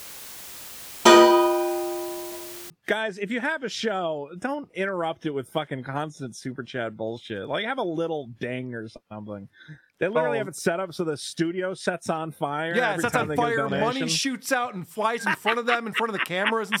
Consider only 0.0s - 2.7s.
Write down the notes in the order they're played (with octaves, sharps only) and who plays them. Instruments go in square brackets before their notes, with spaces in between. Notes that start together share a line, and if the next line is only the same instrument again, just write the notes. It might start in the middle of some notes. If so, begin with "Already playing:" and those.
[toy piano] F4 [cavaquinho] B4 D#5 G5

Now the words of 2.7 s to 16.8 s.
guys, if you have a show, don't interrupt it with fucking constant super chat bullshit. Like, have a little ding or something. They literally Oh. have it set up so the studio sets on fire. Yeah, it every sets time on they get a fire. Money shoots out and flies in front of them, in front of the cameras and